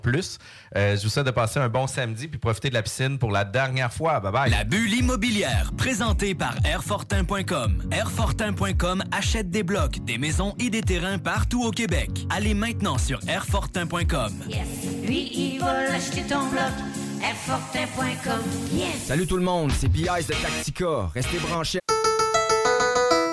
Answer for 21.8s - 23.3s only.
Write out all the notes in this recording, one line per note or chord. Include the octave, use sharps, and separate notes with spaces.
A4
A4
A4
E5
A4
B3
B3
B3
E4